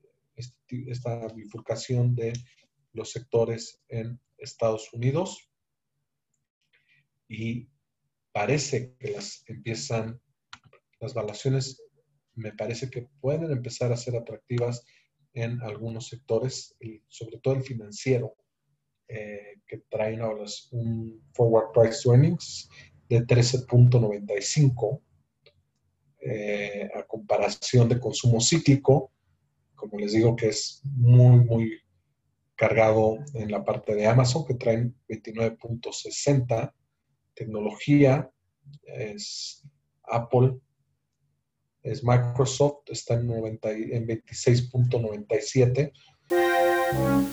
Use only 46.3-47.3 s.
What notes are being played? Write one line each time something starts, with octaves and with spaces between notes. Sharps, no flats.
F4 C5 G5 A#6
C2 C#4